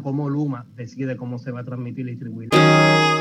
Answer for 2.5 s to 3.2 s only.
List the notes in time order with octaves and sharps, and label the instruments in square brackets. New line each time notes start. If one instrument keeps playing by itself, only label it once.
[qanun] D#3 F#3 C#4 [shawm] G#4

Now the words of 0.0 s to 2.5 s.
cómo Luma decide cómo se va a transmitir y distribuir